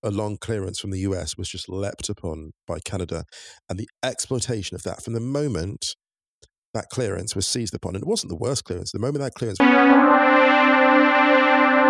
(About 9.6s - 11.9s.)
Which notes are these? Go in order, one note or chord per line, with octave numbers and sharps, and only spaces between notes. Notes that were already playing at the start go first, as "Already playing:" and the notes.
Already playing: B3 C#4
C4 D4
C4 D4